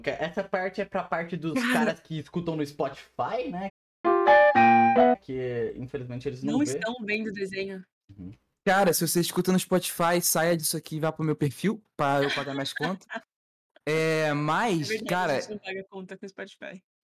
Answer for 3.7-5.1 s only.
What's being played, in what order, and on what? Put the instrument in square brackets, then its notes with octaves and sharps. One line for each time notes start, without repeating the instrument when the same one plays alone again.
[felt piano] F4 G4
[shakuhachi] D5 [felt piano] G#5 A6
[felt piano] A#2 A#6 D#7 [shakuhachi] G5
[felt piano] B3 E5 F#5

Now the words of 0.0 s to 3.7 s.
Que Essa parte é pra parte dos Cara. caras que escutam no Spotify, né?